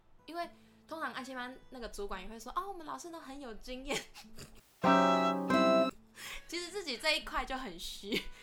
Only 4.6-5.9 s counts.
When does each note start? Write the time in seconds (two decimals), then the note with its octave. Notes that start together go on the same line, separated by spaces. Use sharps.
4.84 F#3 C#4 D#4 G4 C5 E5
5.50 G3 C4 E4 C5 E6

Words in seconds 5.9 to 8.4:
其实自己这一块就很虚，